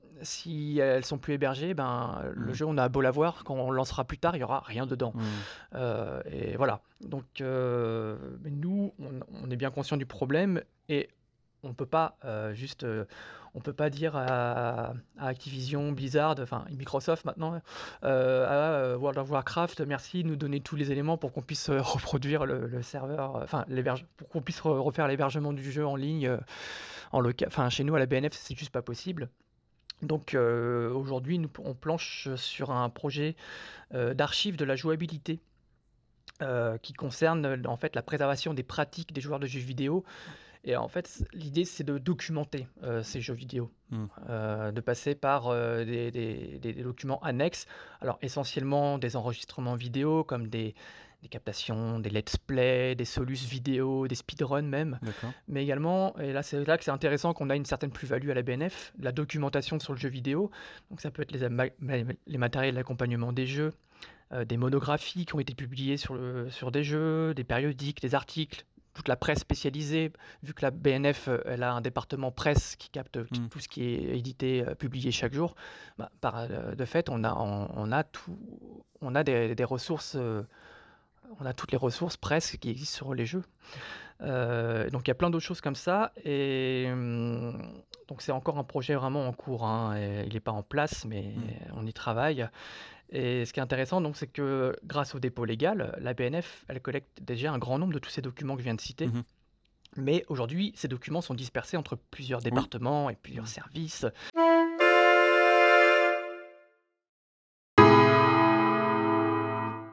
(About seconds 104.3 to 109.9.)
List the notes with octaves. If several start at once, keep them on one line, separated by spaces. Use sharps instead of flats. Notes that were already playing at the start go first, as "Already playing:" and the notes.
E4
F4 A4 C5 D5 F5
A2 C3 G#4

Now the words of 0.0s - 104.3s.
si elles sont plus hébergées, ben, le Mhm. jeu, on a beau l'avoir, quand on le lancera plus tard, il y aura rien dedans. Euh, et voilà. Donc, euh, nous, on, on est bien conscient du problème et on peut pas euh, euh, peut pas dire à, Activision, Blizzard, enfin Microsoft maintenant, euh, à World of Warcraft, merci de nous donner tous les éléments pour qu'on puisse reproduire le, serveur, enfin pour qu'on puisse re- refaire l'hébergement du jeu en ligne, en enfin chez nous à la BNF, c'est juste pas possible. Donc aujourd'hui, on planche sur un projet d'archives de la jouabilité qui concerne en fait la préservation des pratiques des joueurs de jeux vidéo. Et en fait, l'idée c'est de documenter euh, ces jeux vidéo, Mm. euh, de passer par euh, des, des- des- des documents annexes. Alors essentiellement des enregistrements vidéo comme des, des captations, des let's play, des solus vidéo, des speedruns même. Mais également, et là c'est là que c'est intéressant qu'on a une certaine plus-value à la BNF, la documentation sur le jeu vidéo. Donc ça peut être les, ama- ma- les matériels d'accompagnement des jeux, des monographies qui ont été publiées sur, le, sur des jeux, des périodiques, des articles, toute la presse spécialisée, vu que la BNF euh, elle a un département presse qui capte Mm. tout ce qui est édité, euh, publié chaque jour, bah, par, euh, de fait on a, on, on a, tout, on a des, des ressources, euh, on a toutes les ressources presse qui existent sur les jeux. Donc il y a plein d'autres choses comme ça et hum, donc c'est encore un projet vraiment en cours. hein, et il n'est pas en place, mais on y travaille. Et ce qui est intéressant, donc, c'est que grâce au dépôt légal, la BNF, elle collecte déjà un grand nombre de tous ces documents que je viens de citer. Mhm. Mais aujourd'hui, ces documents sont dispersés entre plusieurs départements et plusieurs services.